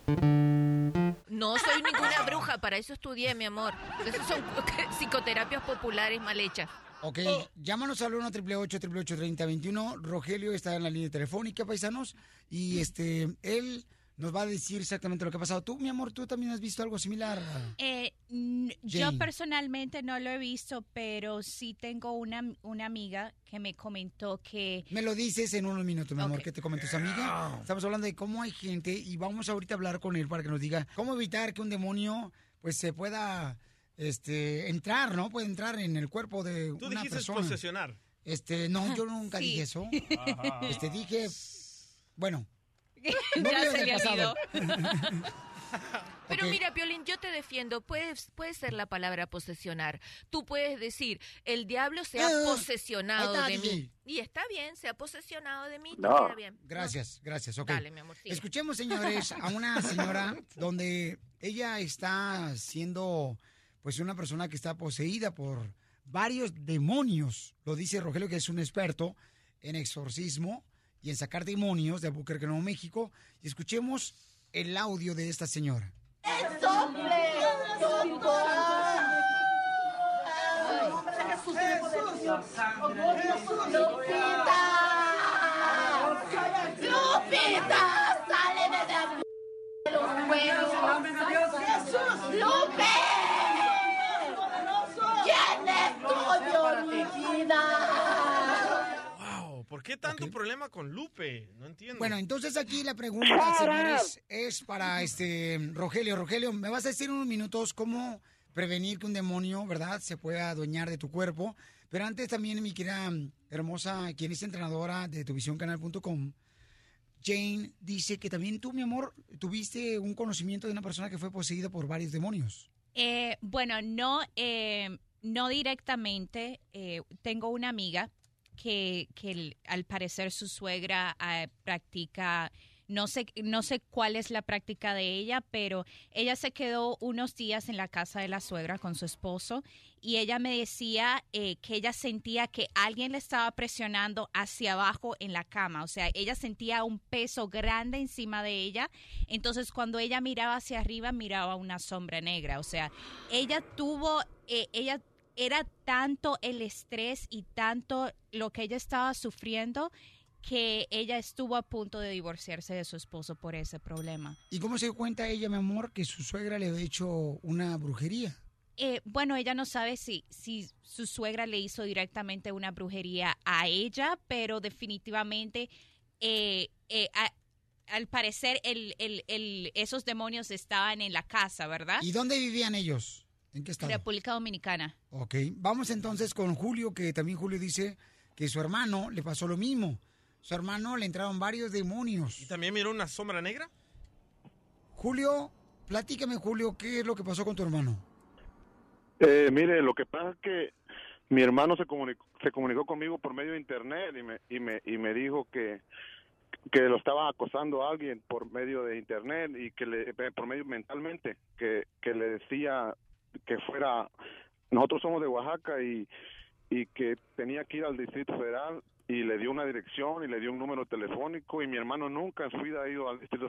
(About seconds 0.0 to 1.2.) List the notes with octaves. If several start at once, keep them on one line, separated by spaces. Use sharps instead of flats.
D3
F3
D3
F3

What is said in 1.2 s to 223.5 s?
No soy ninguna bruja, para eso estudié, mi amor. Esas son psicoterapias populares mal hechas. Ok, llámanos al 1 888 3021 Rogelio está en la línea telefónica, paisanos, y este, él nos va a decir exactamente lo que ha pasado. Tú, mi amor, tú también has visto algo similar. Eh, yo personalmente no lo he visto, pero sí tengo una, una amiga que me comentó que... Me lo dices en unos minutos, mi amor, que te comentó su amiga. Estamos hablando de cómo hay gente y vamos ahorita a hablar con él para que nos diga cómo evitar que un demonio pues se pueda este entrar, ¿no? Puede entrar en el cuerpo de Tú una dijiste persona. posesionar. Este, no, yo nunca Sí. dije eso. Ajá. Este, dije, bueno, Ya se le pasado. Pero Ok. mira, Piolín, yo te defiendo. Puedes, puede ser la palabra posesionar. Tú puedes decir, el diablo se ha Ah, posesionado está, de DJ. mí. Y está bien, se ha posesionado de mí. No. queda bien. Gracias, gracias. ok. Dale, mi amor, sigue. Escuchemos, señores, a una señora donde ella está siendo, pues, una persona que está poseída por varios demonios. Lo dice Rogelio, que es un experto en exorcismo y en sacar demonios de Albuquerque, Nuevo México. Y escuchemos el audio de esta señora. ¡Lupita! ¡Sáleme de los huevos! ¡Jesús! ¡Lupe! ¿Quién es tuyo, mi vida? ¿Por qué tanto problema con Lupe? No entiendo. Bueno, entonces aquí la pregunta, señores, es para este Rogelio. Rogelio, ¿me vas a decir en unos minutos cómo prevenir que un demonio, verdad, se pueda adueñar de tu cuerpo? Pero antes también, mi querida hermosa, quien es entrenadora de tuvisioncanal.com, Jane dice que también tú, mi amor, tuviste un conocimiento de una persona que fue poseída por varios demonios. Eh, bueno, no, eh, no directamente. eh, tengo una amiga que, que al parecer su suegra eh, practica, no sé, no sé cuál es la práctica de ella, pero ella se quedó unos días en la casa de la suegra con su esposo y ella me decía eh, que ella sentía que alguien le estaba presionando hacia abajo en la cama, o sea, ella sentía un peso grande encima de ella, entonces cuando ella miraba hacia arriba miraba una sombra negra, o sea, ella tuvo, eh, ella era tanto el estrés y tanto lo que ella estaba sufriendo que ella estuvo a punto de divorciarse de su esposo por ese problema. ¿Y cómo se dio cuenta ella, mi amor, que su suegra le había hecho una brujería? Eh, bueno, ella no sabe si, si su suegra le hizo directamente una brujería a ella, pero definitivamente eh, eh, a- al parecer el, el- el- esos demonios estaban en la casa, ¿verdad? ¿Y dónde vivían ellos? ¿En qué estado? República Dominicana. Ok, vamos entonces con Julio, que también Julio dice que su hermano le pasó lo mismo. Su hermano le entraron varios demonios. ¿Y también miró una sombra negra? Julio, platícame, Julio, ¿qué es lo que pasó con tu hermano? Eh, mire, lo que pasa es que mi hermano se comunicó, se comunicó conmigo por medio de internet y me, y me, y me dijo que que lo estaba acosando a alguien por medio de internet y que le eh, por medio mentalmente que que le decía que fuera nosotros somos de Oaxaca y y que tenía que ir al Distrito Federal y le dio una dirección y le dio un número telefónico y mi hermano nunca en su vida ha ido al Distrito